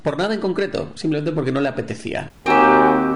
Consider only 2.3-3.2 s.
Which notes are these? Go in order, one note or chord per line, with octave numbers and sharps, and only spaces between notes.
D#2 C4 F#4 G4 G#5 A#5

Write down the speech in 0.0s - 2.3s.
Por nada en concreto, simplemente porque no le apetecía.